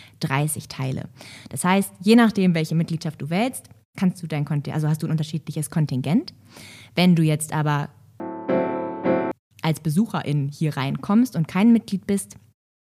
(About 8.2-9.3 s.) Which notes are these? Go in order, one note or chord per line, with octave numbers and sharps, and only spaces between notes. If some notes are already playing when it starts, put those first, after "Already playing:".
Already playing: A2 F#3 C4 E4
A2 F#3 C4 E4
A2 F#3 C4 E4